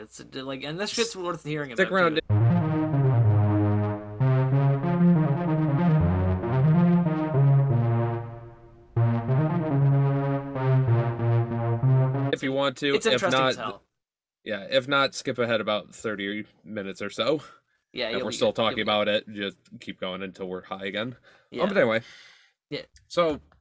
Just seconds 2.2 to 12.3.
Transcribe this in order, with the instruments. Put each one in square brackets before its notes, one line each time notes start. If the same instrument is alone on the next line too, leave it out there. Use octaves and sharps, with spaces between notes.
[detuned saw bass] G#2
A#2
F3
D#3
C#3
C3
A#2
G#2
C3
C#3
F3
F3
D#3
C#3
F3
D#3
D#3
C#3
F3
D#3
F2
F#2
A#2
C3
D#3
F3
D#3
C3
C#3
A#2
A#2
C3
D#3
F3
D#3
C#3
C#3
C#3
C3
A#2
A#2
A#2
C3
C#3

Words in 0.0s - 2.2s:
It's like, and this shit's worth hearing about. Stick around too.